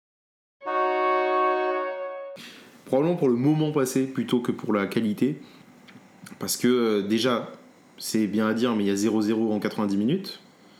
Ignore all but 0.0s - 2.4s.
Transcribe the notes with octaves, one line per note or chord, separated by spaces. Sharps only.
D#4 F#4 C#5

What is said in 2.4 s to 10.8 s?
Probablement pour le moment passé plutôt que pour la qualité. Parce que euh, déjà, c'est bien à dire, mais il y a 0-0 en 90 minutes.